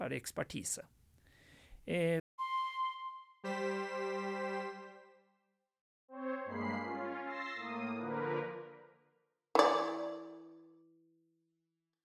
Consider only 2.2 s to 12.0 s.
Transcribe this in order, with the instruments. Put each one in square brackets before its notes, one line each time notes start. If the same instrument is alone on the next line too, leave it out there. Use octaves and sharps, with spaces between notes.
[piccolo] C6
[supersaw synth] G3 G4 C5 B6 E7
C4 C5 C#5
G2 G#3 A#3 B5 C7
C#4 F4
C6 E6 A6 A#6 C7
A2 A#3 D#6
D3 F3 A#3 A#4 B4
[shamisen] E3 D5